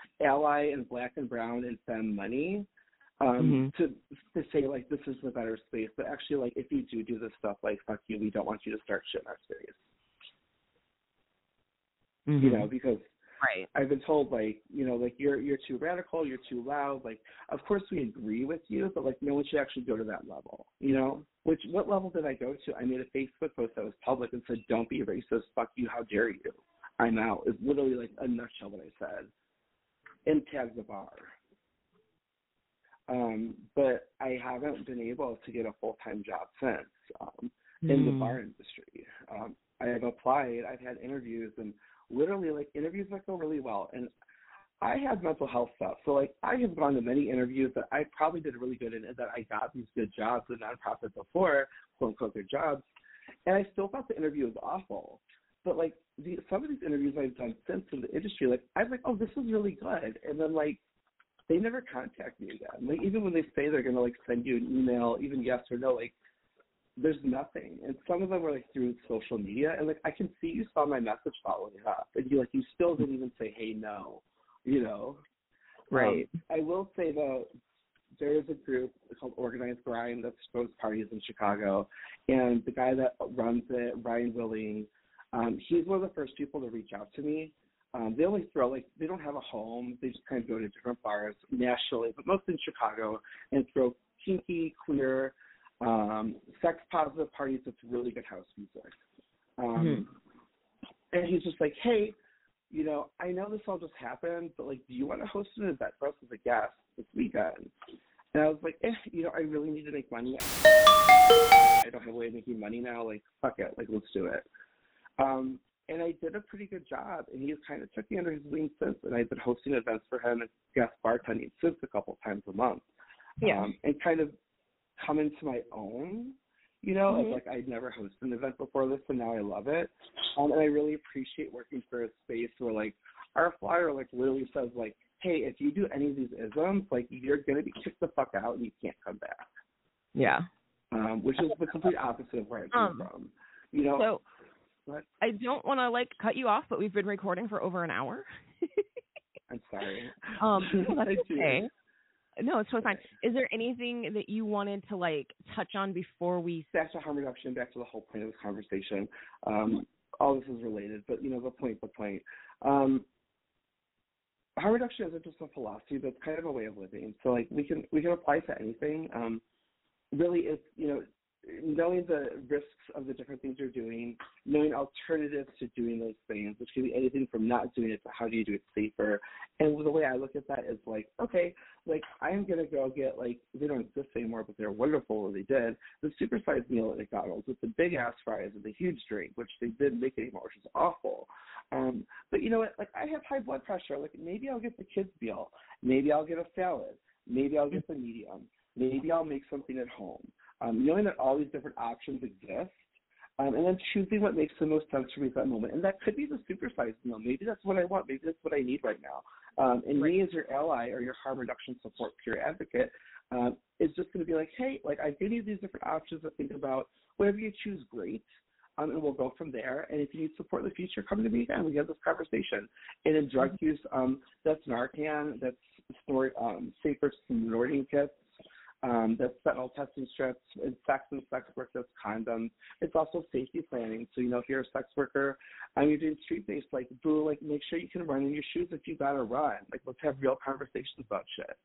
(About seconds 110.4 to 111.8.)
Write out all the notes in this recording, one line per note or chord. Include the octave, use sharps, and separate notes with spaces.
D#5
D6
F#5
A#4
G5